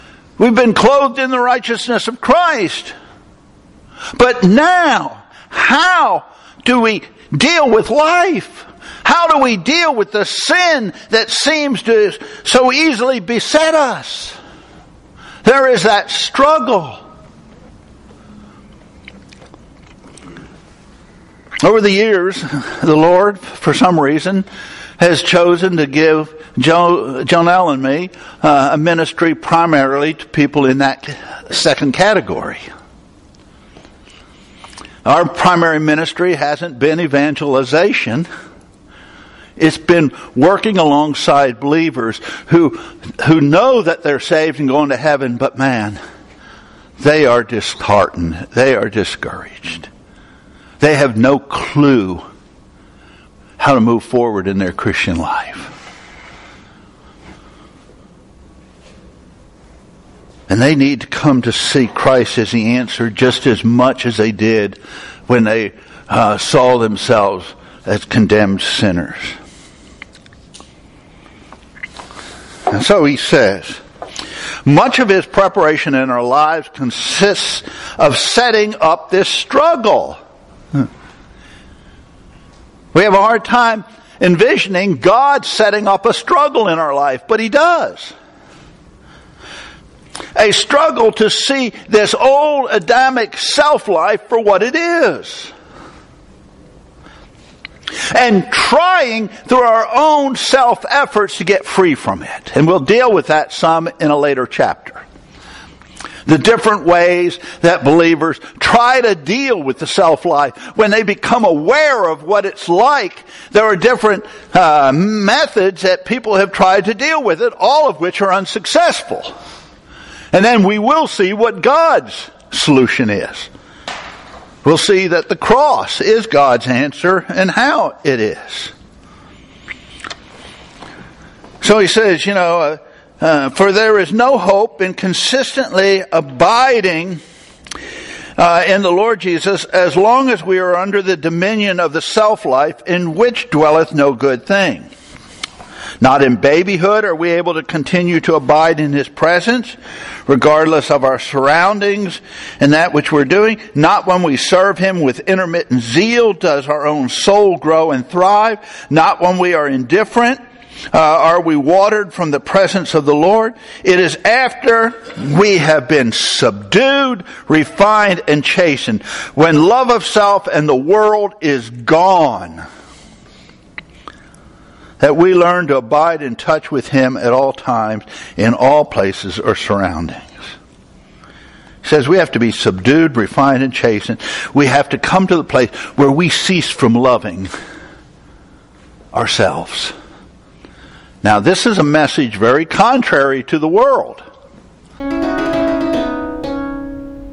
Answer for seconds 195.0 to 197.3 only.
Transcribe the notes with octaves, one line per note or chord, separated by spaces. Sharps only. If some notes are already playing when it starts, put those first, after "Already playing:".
Already playing: C#4
E4
D#4 F#4
E4 G#4
D#4
C#4 E4
D#4
E4
B3 D#4
C#4